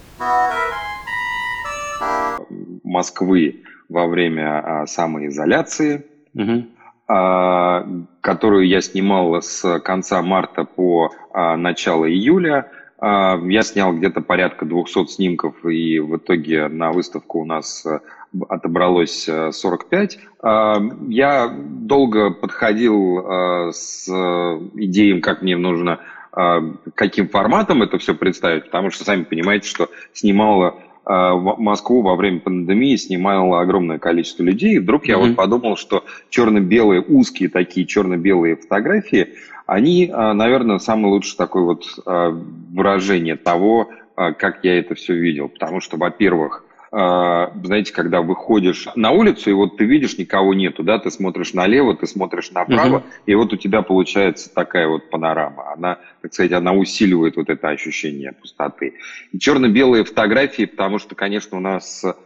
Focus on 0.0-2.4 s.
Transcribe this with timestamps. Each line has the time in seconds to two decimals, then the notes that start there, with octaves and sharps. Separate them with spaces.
0.20 B3 E4 F#4
0.50 A#4 B4 E5
0.71 G#5 C6
1.06 A#5 B5
1.65 D5 E6
2.01 A#3 D4 E4 G4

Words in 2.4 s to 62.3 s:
Москвы во время самоизоляции, угу. которую я снимал с конца марта по начало июля. Я снял где-то порядка 200 снимков, и в итоге на выставку у нас отобралось 45. Э, я долго подходил э, с идеей, как мне нужно, э, каким форматом это все представить, потому что сами понимаете, что снимала Москву во время пандемии снимало огромное количество людей. И вдруг я mm-hmm. вот подумал, что черно-белые, узкие такие черно-белые фотографии, они, наверное, самое лучшее такое вот выражение того, как я это все видел. Потому что, во-первых, знаете, когда выходишь на улицу, и вот ты видишь, никого нету, да, ты смотришь налево, ты смотришь направо, угу. и вот у тебя получается такая вот панорама. Она, так сказать, она усиливает вот это ощущение пустоты. И черно-белые фотографии, потому что, конечно, у нас